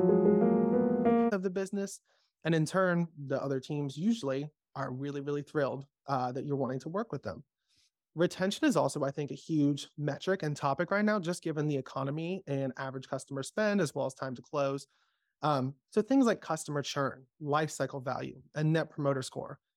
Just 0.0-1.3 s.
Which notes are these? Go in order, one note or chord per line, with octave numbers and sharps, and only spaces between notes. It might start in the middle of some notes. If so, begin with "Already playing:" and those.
Already playing: F3 F#3
G#3
G#3
A#3
B3
A#3